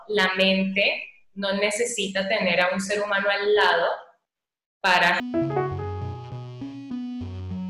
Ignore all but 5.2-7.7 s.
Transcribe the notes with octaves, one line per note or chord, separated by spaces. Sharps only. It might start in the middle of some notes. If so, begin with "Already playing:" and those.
Already playing: B3
E4
C#3
G#4
F#4
F#2
G#4
B2
B2
C#4
B3
F#2
F#3